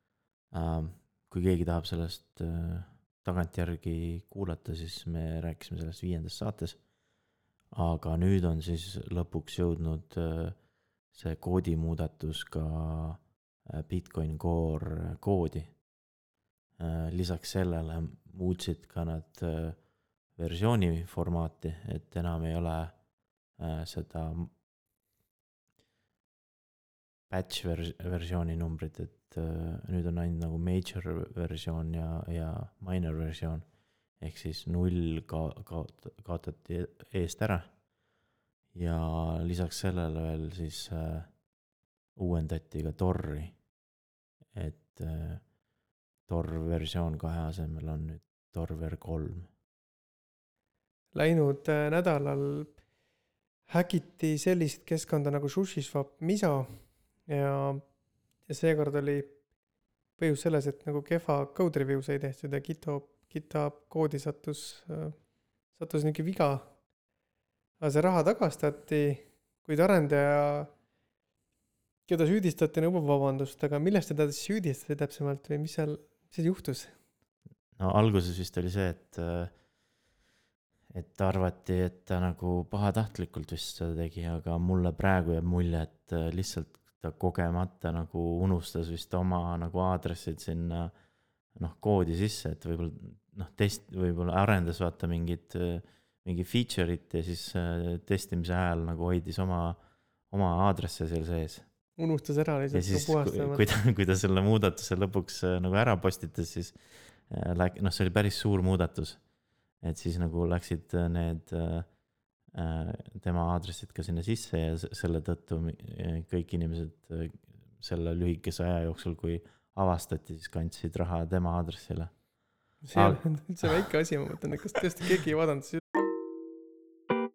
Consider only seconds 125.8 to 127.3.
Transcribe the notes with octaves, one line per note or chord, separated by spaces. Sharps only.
E4 F#4 A#4
A#3 G4 B4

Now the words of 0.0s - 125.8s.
Ähm, kui keegi tahab sellest äh, tagantjärgi kuulata, siis me rääkisime sellest viiendas saates. aga nüüd on siis lõpuks jõudnud see koodimuudatus ka Bitcoin Core koodi. lisaks sellele muutsid ka nad versiooni formaati, et enam ei ole seda batch vers-, versiooni numbrid, et äh, nüüd on ainult nagu major versioon ja, ja minor versioon. ehk siis null ka-, kaot-, kaotati eest ära. ja lisaks sellele veel siis äh, uuendati ka Torri. et äh, Tor versioon kahe asemel on nüüd Torver kolm. Läinud äh, nädalal häkiti sellist keskkonda nagu SushiSwap Miso ja, ja seekord oli põhjus selles, et nagu kehva code review sai tehtud ja GitHub, GitHub koodi sattus, sattus niisugune viga. aga see raha tagastati, kuid arendaja, keda süüdistati, nõuab vabandust, aga millest teda siis süüdistati täpsemalt või mis seal, mis seal juhtus? no alguses vist oli see, et et arvati, et ta nagu pahatahtlikult vist seda tegi, aga mulle praegu jääb mulje, et lihtsalt ta kogemata nagu unustas vist oma nagu aadressid sinna noh, koodi sisse, et võib-olla noh, test, võib-olla arendas vaata mingit, mingi feature'it ja siis äh, testimise ajal nagu hoidis oma, oma aadresse seal sees. unustas ära lihtsalt. ja siis, kui ta, kui ta selle muudatuse lõpuks äh, nagu ära postitas, siis äh, läk-, noh, see oli päris suur muudatus. et siis nagu läksid need Äh, tema aadressid ka sinna sisse ja selle tõttu kõik inimesed äh, selle lühikese aja jooksul, kui avastati, siis kandsid raha tema aadressile. see ei ole üldse väike asi, ma mõtlen, et kas tõesti keegi ei vaadanud siis